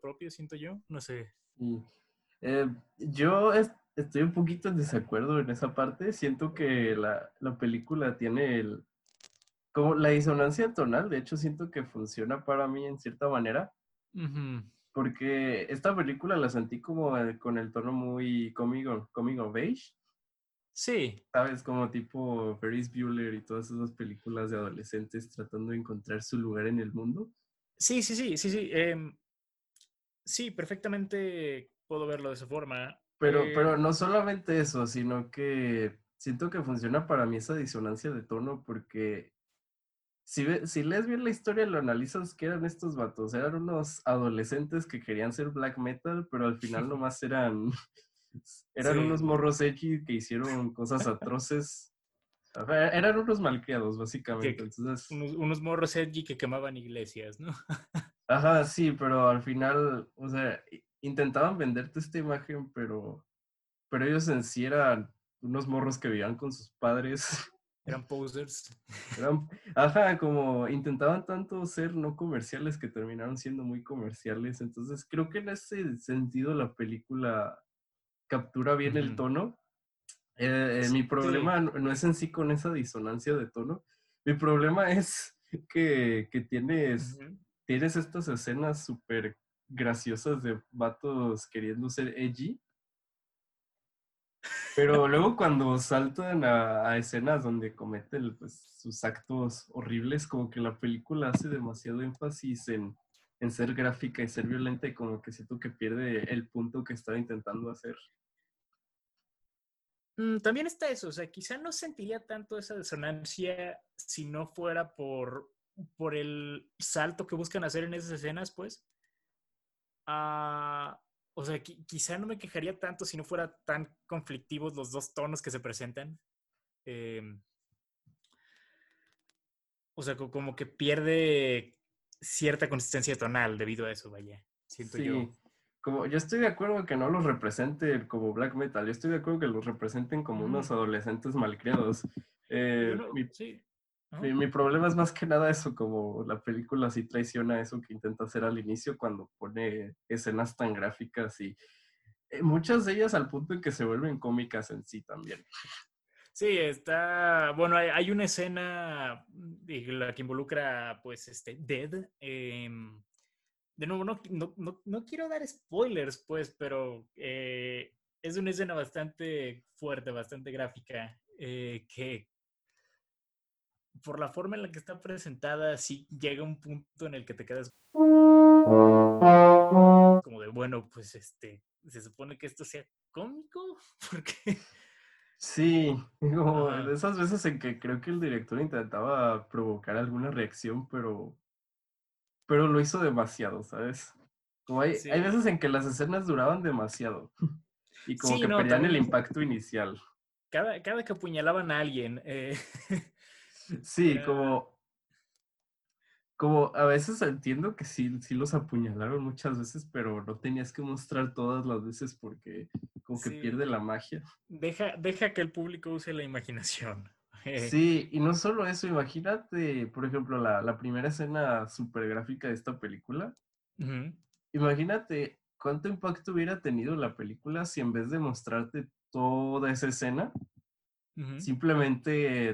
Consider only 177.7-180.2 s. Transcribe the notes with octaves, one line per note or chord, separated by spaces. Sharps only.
D#4
A2
F3
F#3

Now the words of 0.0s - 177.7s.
propio, siento yo, no sé. Eh, yo es- estoy un poquito en desacuerdo en esa parte. Siento que la, la película tiene el, como la disonancia tonal, de hecho siento que funciona para mí en cierta manera, porque esta película la sentí como eh, con el tono muy coming of age, Sí, ¿sabes? Como tipo Ferris Bueller y todas esas películas de adolescentes tratando de encontrar su lugar en el mundo. sí, sí, sí, sí, sí. em, sí, perfectamente puedo verlo de esa forma. Pero, Eh, pero no solamente eso, sino que siento que funciona para mí esa disonancia de tono porque si, ve- si lees bien la historia, lo analizas, ¿qué eran estos vatos? Eran unos adolescentes que querían ser black metal, pero al final nomás eran, eran Sí. unos morros edgy que hicieron cosas atroces. Eran unos malcriados, básicamente. Que- Entonces, Unos, unos morros edgy que quemaban iglesias, ¿no? ajá, sí, pero al final, o sea, intentaban venderte esta imagen, pero, pero ellos en sí eran unos morros que vivían con sus padres. Eran posers. Eran- ajá, como intentaban tanto ser no comerciales que terminaron siendo muy comerciales. Entonces, creo que en ese sentido la película captura bien el tono. Eh, eh, mi problema no, no es en sí con esa disonancia de tono. Mi problema es que, que tienes, tienes estas escenas súper graciosas de vatos queriendo ser edgy. Pero luego cuando saltan a, escenas donde cometen pues, sus actos horribles, como que la película hace demasiado énfasis en, en ser gráfica y ser violenta y como que siento que pierde el punto que estaba intentando hacer. Mm, También está eso, o sea, quizá no sentiría tanto esa disonancia si no fuera por, por el salto que buscan hacer en esas escenas, pues. Ah, o sea, qui- quizá no me quejaría tanto si no fuera tan conflictivos los dos tonos que se presentan. Em, o sea, co- como que pierde cierta consistencia tonal debido a eso, vaya. Siento yo. Sí, como yo estoy de acuerdo que no los representen como black metal, yo estoy de acuerdo que los representen como unos adolescentes malcriados. Eh, Yo no- mi, sí. Ajá. mi- mi problema es más que nada eso, como la película sí traiciona eso que intenta hacer al inicio cuando pone escenas tan gráficas y eh, muchas de ellas al punto en que se vuelven cómicas en sí también. Sí, está. Bueno, hay, hay una escena de la que involucra, pues, este, Dead. em, de nuevo, no, no, no- no quiero dar spoilers, pues, pero eh, es una escena bastante fuerte, bastante gráfica, eh, que por la forma en la que está presentada, sí llega un punto en el que te quedas